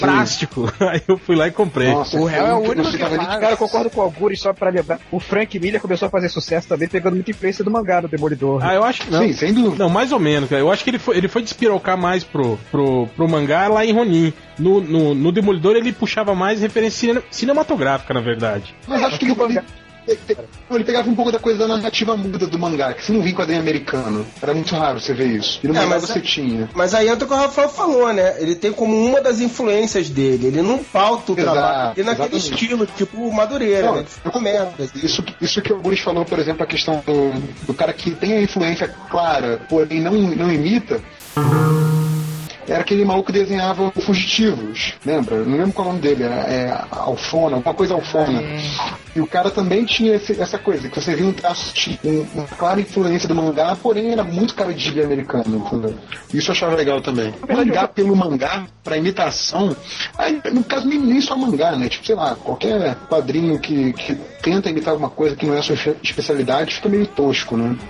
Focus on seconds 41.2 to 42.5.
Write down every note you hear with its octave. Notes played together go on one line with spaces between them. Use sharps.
D3
B2
D#3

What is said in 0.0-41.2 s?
plástico. Aí eu fui lá e comprei. Nossa, O réu é o eu único que faz. Cara, eu concordo com o Algures, só pra lembrar. O Frank Miller começou a fazer sucesso também, pegando muita influência do mangá do Demolidor. Ah, eu acho que não. Sim, sem dúvida. Não, mais ou menos, cara. Eu acho que ele foi, ele foi despirocar mais pro, pro, pro mangá lá em Ronin. No, no, no Demolidor ele puxava mais referência cine- cinematográfica, na verdade. Mas acho que ele, ele, ele- ele pegava um pouco da coisa da narrativa muda do mangá, que você não via em quadrinho americano. Era muito raro você ver isso. E no É, mangá mas você é- tinha. Mas aí entra o que o Rafael falou, né? Ele tem como uma das influências dele. Ele não pauta o Exato, trabalho dele naquele exatamente. estilo, tipo Madureira, Não, né? eu. Isso, isso que o Guris falou, por exemplo, a questão do, do cara que tem a influência clara, porém não, não imita,